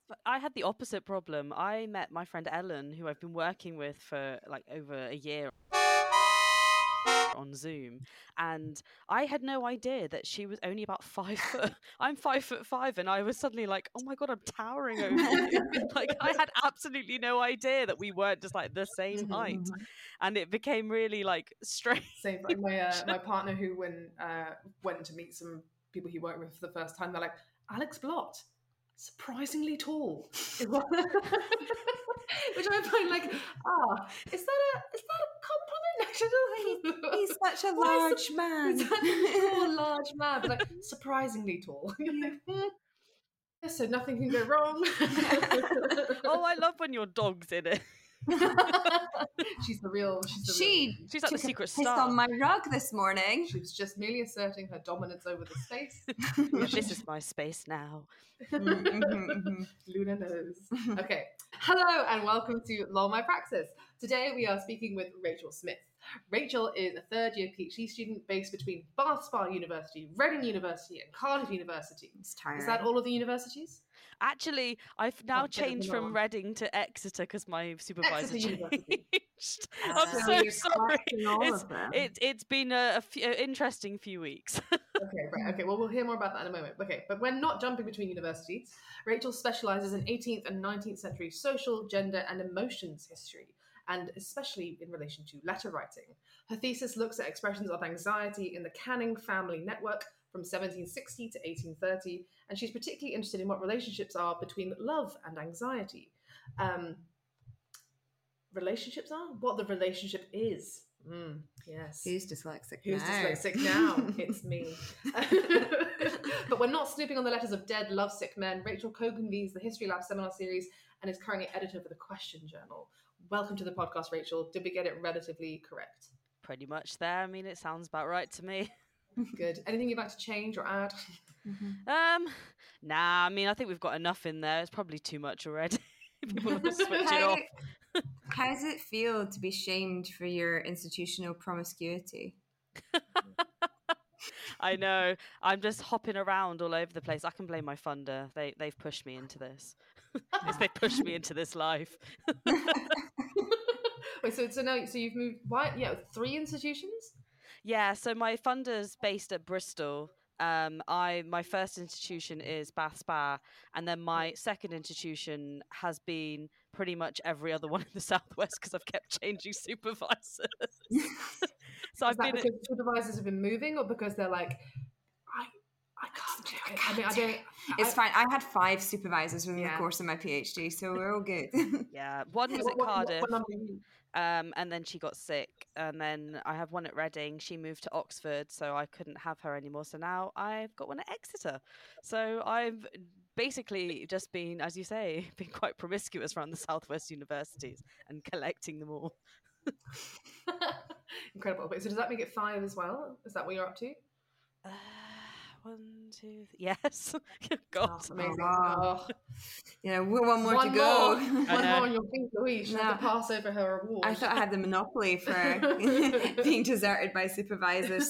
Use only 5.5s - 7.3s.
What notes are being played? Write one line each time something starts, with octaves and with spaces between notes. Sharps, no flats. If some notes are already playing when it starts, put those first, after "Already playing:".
F#4 G#4 D5
D#5 B5 C6
C4 F#4 A#4